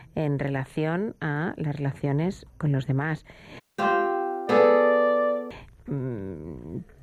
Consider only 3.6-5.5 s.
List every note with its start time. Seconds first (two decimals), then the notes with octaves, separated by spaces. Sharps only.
3.78 C4 F4 G4
4.49 B3 G#4 A4 D5